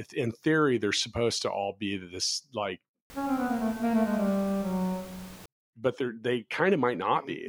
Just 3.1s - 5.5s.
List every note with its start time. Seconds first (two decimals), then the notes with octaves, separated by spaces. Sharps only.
3.16 C#4
3.27 C4
3.38 B3
3.49 A#3
3.60 A3
3.82 A#3
3.95 A3
4.06 G#3
4.17 G3
4.63 F#3